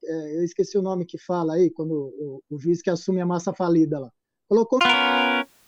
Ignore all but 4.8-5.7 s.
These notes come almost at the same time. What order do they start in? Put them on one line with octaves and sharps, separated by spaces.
F4 B3 A#4 C#4